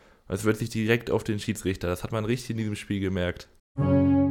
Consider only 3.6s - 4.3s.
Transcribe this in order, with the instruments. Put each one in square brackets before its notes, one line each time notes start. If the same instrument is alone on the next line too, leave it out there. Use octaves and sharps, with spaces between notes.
[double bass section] F#2 C#3 C#4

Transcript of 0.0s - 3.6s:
es wird sich direkt auf den Schiedsrichter. Das hat man richtig in diesem Spiel gemerkt.